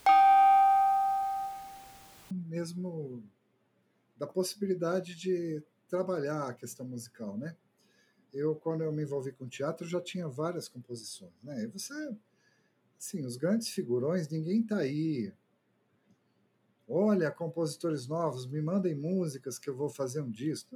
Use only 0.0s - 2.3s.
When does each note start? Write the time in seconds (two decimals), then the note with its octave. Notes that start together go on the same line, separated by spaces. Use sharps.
0.06 G5 D#6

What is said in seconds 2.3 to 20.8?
mesmo da possibilidade de trabalhar a questão musical, né? Eu quando eu me envolvi com teatro já tinha várias composições, né? E você assim, os grandes figurões, ninguém tá aí. Olha, compositores novos, me mandem músicas que eu vou fazer um disco.